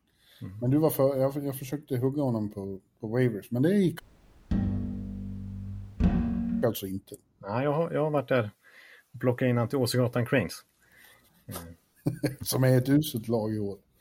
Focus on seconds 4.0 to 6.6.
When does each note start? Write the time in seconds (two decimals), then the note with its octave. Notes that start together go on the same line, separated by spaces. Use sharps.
4.51 G1
6.00 F#3 A#3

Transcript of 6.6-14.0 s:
alltså inte. Nej, jag har, jag har varit där och plockat in honom till Åsegatan Cranes. Som är ett uselt lag i år.